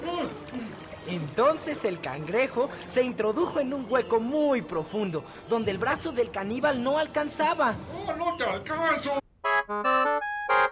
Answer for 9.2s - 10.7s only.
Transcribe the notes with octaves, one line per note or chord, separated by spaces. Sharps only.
G#4 C#5 E5 G#5 B5
G#3
C4 D5 E6
D4 A4
G#5
G#4 A#4 C5 C#5 G5